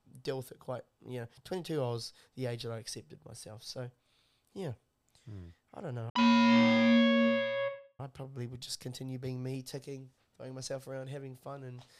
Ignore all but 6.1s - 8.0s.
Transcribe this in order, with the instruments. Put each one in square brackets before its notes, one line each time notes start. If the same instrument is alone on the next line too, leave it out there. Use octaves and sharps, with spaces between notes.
[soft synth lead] A#3 [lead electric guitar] C#5 B5